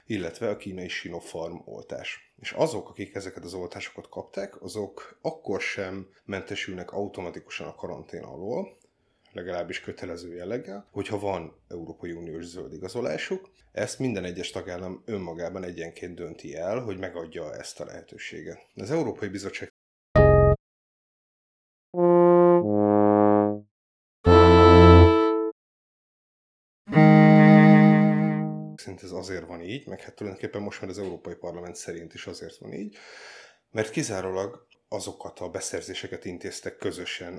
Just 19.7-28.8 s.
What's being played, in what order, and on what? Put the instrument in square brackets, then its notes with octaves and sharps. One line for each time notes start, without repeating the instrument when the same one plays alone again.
[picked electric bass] F1 C2 [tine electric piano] G#4 D#5
[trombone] F3
G#2
[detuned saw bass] F2 [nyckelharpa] E4 A4
[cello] D#3 G#3